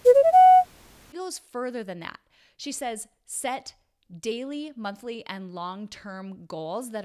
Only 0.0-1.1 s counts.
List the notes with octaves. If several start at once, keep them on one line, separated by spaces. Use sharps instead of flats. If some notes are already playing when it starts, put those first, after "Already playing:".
B4
C#5
E5
F#5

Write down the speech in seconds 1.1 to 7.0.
goes further than that. She says, set daily, monthly, and long term goals that